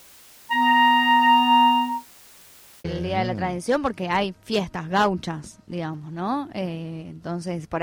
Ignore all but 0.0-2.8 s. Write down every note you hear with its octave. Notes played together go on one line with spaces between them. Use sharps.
B3 A#5